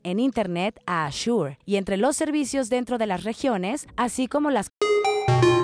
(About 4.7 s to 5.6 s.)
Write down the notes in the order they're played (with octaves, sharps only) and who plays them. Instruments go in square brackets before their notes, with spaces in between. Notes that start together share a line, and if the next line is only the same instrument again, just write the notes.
[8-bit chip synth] G#4
G5
B2
F4